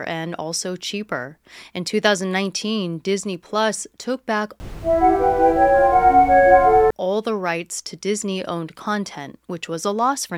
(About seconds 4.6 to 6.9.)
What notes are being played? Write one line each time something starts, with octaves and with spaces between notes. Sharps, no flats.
E4 E5
G4 F#5
F#5
B4 G5
E4 G5
C#5 G5
F4
A#4 F#5
C#4
C#5
F4
A4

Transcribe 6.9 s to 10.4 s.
all the rights to Disney owned content, which was a loss for